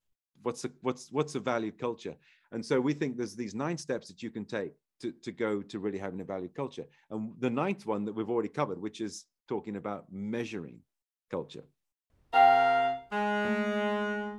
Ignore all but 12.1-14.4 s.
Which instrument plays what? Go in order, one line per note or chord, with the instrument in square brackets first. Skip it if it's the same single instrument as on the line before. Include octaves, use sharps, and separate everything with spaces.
[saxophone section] C3 A#4 F5 [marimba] G5
[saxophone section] G#3
[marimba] A3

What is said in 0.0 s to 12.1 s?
what's a, what's what's a valued culture? And so we think there's these nine steps that you can take to, to go to really having a valued culture. And the ninth one that we've already covered, which is talking about measuring culture.